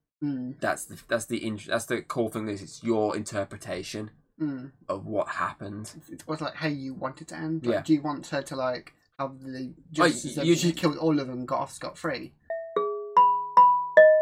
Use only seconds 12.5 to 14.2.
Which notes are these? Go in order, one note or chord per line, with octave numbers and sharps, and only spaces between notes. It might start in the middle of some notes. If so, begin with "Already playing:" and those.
Already playing: E5
G#4
B5
B5
D#5